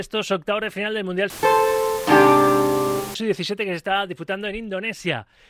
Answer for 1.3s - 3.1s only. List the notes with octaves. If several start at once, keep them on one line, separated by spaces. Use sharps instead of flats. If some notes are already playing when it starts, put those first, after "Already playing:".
A4 C5
G#2 C3 D4 G4